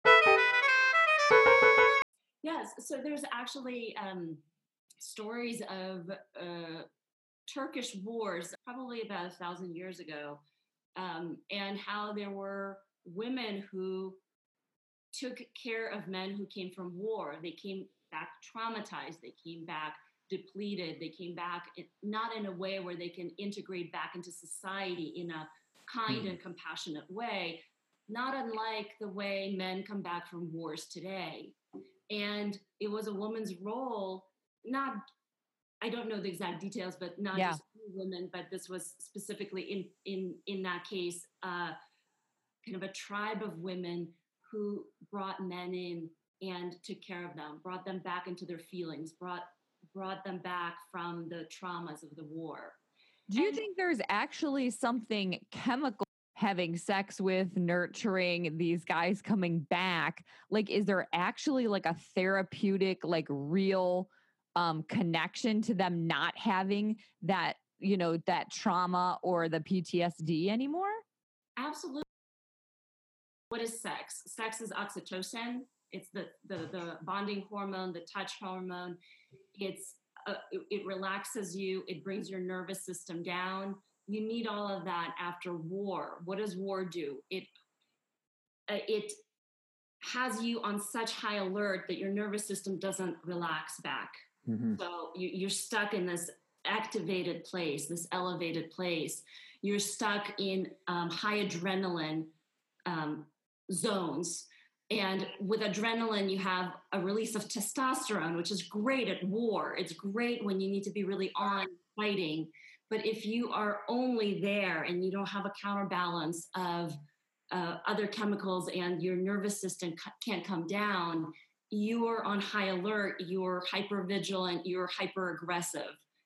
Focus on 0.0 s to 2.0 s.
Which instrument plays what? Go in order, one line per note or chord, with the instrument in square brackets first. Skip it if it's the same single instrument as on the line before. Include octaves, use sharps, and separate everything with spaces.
[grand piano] A4 B4 [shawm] E5
[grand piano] G4 A4 [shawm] D#5
[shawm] B4
B4
C#5
C5
E5
D#5
D5
[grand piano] A4 B4 [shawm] C#5
[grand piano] A#4 C5
A4 B4
A4 B4